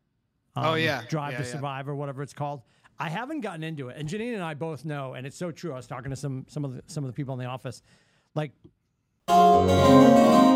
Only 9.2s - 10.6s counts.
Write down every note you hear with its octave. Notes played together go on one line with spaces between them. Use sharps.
F#3 F4 G#4
F#2
C#4 F4
C#3 G#3
C4 D#4
A#2 C#4
D#4 F#4
G#3
F3 C4 D#4